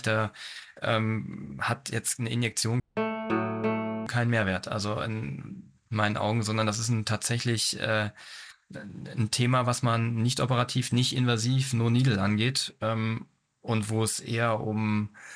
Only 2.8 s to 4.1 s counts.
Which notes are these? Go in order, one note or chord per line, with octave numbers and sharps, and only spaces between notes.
A3
A2 F#3
A3